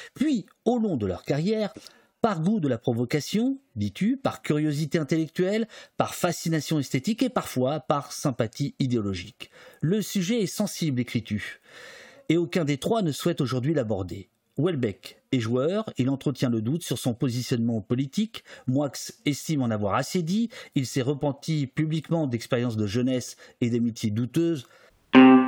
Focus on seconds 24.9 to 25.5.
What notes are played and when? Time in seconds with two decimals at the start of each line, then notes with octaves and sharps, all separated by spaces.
25.15 C3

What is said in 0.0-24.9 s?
Puis, au long de leur carrière, par goût de la provocation, dis-tu, par curiosité intellectuelle, par fascination esthétique et parfois par sympathie idéologique. Le sujet est sensible, écris-tu, et aucun des trois ne souhaite aujourd'hui l'aborder. Welbeck est joueur, il entretient le doute sur son positionnement politique, Moix estime en avoir assez dit, il s'est repenti publiquement d'expériences de jeunesse et d'amitié douteuses,